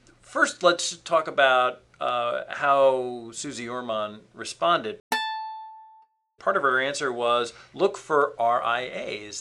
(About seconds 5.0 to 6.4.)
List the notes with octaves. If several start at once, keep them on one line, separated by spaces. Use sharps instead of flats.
A5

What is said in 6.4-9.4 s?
Part of her answer was look for RIAs.